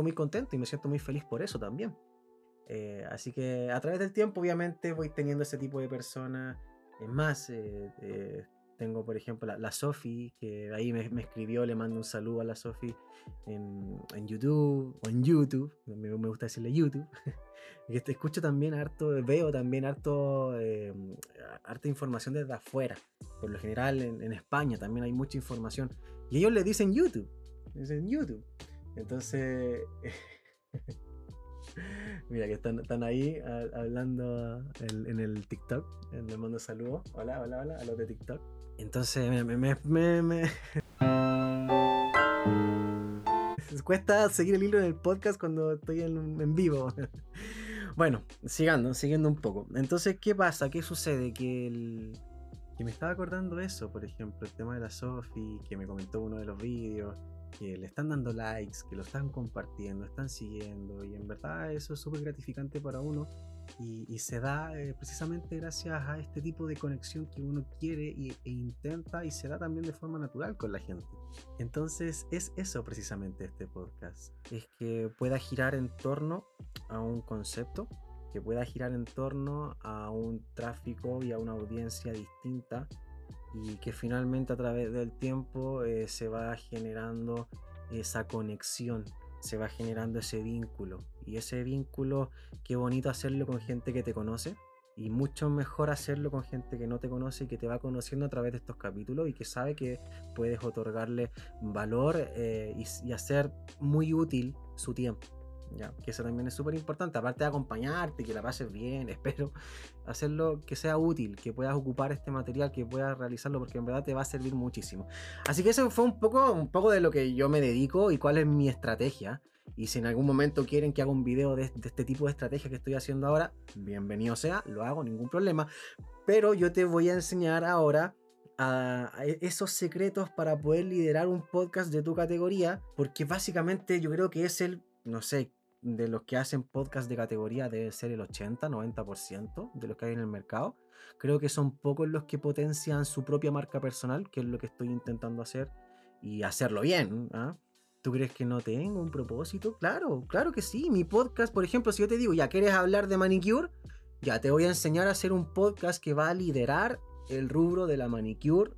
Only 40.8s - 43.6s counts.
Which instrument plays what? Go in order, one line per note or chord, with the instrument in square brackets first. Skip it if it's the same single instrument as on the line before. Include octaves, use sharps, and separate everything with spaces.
[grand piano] C3 [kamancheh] C5 E6
[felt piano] C4 G4 C#5 [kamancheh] A5
[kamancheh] D#4 A4 [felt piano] D5 C6 E6 [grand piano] F6 G6 B6
[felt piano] G#2
[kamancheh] A3 F4 [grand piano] A5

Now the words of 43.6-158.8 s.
cuesta seguir el hilo en el podcast cuando estoy en, en vivo. bueno, sigando, siguiendo un poco. Entonces, ¿qué pasa? ¿Qué sucede? Que el, que me estaba acordando eso, por ejemplo, el tema de la Sofi, que me comentó uno de los vídeos, que le están dando likes, que lo están compartiendo, están siguiendo, y en verdad eso es súper gratificante para uno, y, y se da eh, precisamente gracias a este tipo de conexión que uno quiere y, e intenta, y se da también de forma natural con la gente. Entonces es eso precisamente este podcast, es que pueda girar en torno a un concepto, que pueda girar en torno a un tráfico y a una audiencia distinta y que finalmente a través del tiempo eh, se va generando esa conexión, se va generando ese vínculo y ese vínculo qué bonito hacerlo con gente que te conoce y mucho mejor hacerlo con gente que no te conoce y que te va conociendo a través de estos capítulos y que sabe que puedes otorgarle valor eh, y, y hacer muy útil su tiempo. ¿Ya? Que eso también es súper importante, aparte de acompañarte, que la pases bien, espero hacerlo que sea útil, que puedas ocupar este material, que puedas realizarlo, porque en verdad te va a servir muchísimo. Así que eso fue un poco, un poco de lo que yo me dedico y cuál es mi estrategia. Y si en algún momento quieren que haga un video de, este tipo de estrategia que estoy haciendo ahora, bienvenido sea, lo hago, ningún problema. Pero yo te voy a enseñar ahora esos secretos para poder liderar un podcast de tu categoría, porque básicamente yo creo que es el, no sé, de los que hacen podcast de categoría debe ser el 80-90% de los que hay en el mercado. Creo que son pocos los que potencian su propia marca personal, que es lo que estoy intentando hacer y hacerlo bien. ¿eh? ¿Tú crees que no tengo un propósito? Claro, claro que sí. Mi podcast, por ejemplo, si yo te digo, ya quieres hablar de manicure, ya te voy a enseñar a hacer un podcast que va a liderar el rubro de la manicure